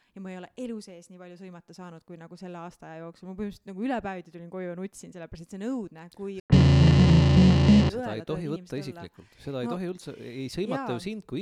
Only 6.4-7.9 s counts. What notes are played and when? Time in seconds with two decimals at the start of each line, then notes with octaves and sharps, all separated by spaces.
6.52 E2 C#3 F#3
6.81 E3
6.98 F#3
7.08 E3
7.36 F#3
7.68 G#3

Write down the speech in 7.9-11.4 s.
seda ei tohi võtta isiklikult, seda ei No- tohi üldse, ei sõimata ju sind kui